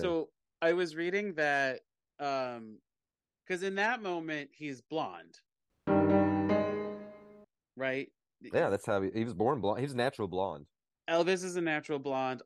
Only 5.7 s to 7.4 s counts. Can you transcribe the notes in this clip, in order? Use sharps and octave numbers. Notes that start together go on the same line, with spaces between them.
G2 D#3 G3
G3
G#3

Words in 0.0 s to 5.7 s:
so I was reading that um because in that moment he's blonde,